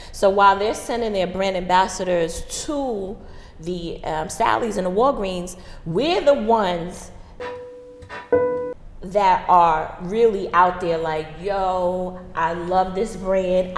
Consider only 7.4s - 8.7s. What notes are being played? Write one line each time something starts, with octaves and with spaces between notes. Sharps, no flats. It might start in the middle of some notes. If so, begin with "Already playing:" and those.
Already playing: B4
B4